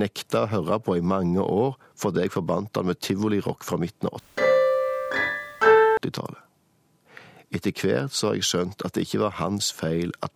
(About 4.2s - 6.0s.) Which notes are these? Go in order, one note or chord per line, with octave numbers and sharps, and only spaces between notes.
C5 D5 B6
G#6 A6 B6
A4 E6 G6 A6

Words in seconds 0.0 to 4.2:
nekta å høre på i mange år fordi jeg forbandt han med tivolirock fra midten av